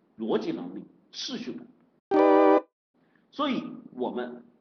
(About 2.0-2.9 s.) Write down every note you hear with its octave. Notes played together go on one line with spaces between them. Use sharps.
D#4 G4 B4 D5